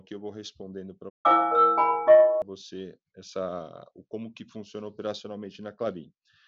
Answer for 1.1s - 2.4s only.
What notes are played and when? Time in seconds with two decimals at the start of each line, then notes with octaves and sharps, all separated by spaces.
1.25 E4 C5 F5 G#5 D6 E6
1.51 A#4 E6
1.77 G#4 G#5 A#5 B5
2.07 F4 D#5 C#6